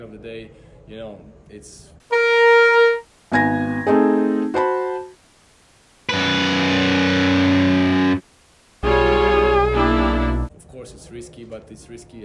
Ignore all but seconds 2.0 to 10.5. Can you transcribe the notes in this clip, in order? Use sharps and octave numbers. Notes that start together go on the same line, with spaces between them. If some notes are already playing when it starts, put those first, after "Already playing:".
A#4
G#1 B3 G#5 G#6 A#6
A3 C4 D#4 G#4
F#4 C5 A5 B5
F#2 B4
B1 G3 F4 G#4 C#5
A#3 D4 E4